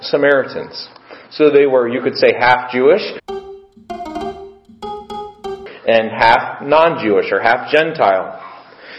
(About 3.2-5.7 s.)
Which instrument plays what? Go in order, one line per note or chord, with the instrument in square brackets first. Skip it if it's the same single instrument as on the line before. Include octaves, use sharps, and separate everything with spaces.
[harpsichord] G4
F4
D#4
F4
G4
G#4
G#4
G4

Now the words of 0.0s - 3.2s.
Samaritans. So they were, you could say, half Jewish